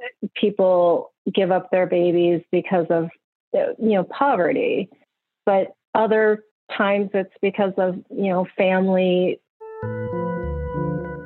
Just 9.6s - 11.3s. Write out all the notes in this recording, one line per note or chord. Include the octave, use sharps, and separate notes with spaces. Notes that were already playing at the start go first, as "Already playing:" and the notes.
Already playing: A4
A2 B4
F3
D2
D3 F3
B4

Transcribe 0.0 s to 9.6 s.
people give up their babies because of you know poverty, but other times it's because of you know family